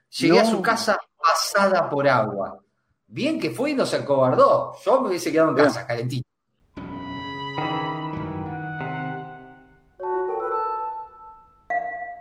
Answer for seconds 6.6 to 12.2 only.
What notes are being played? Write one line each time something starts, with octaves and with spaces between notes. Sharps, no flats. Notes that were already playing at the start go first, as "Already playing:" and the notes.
E1 F#2 C#4 B5
C#3
D#3 E3
F#2 F#3
D#3 F#5
C3
F#4 C#5 A5
F4
A4 A#4 G5
B4 E6
A5 E6
F5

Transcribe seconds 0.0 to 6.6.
Llegué a su casa pasada por agua. Bien que fue y no se acobardó. Yo me hubiese quedado en casa, calentito.